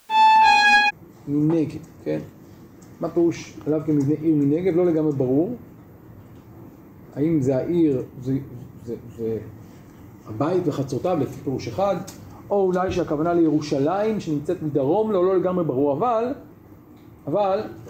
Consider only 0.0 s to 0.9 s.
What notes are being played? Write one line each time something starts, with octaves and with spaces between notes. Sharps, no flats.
A5
G#5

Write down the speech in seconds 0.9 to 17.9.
מנגב, כן? מה פירוש עליו כמבנה עיר מנגב? לא לגמרי ברור. האם זה העיר, זה, זה, זה הבית וחצרותיו לפי פירוש אחד, או אולי שהכוונה לירושלים שנמצאת מדרום לו, לא לגמרי ברור, אבל, אבל,